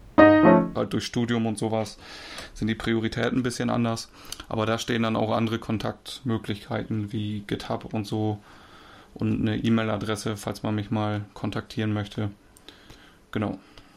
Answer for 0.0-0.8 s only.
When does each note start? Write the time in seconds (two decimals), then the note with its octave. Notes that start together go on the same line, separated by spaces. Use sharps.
0.18 G#2 D#4 D#5
0.43 F3 A3 C#4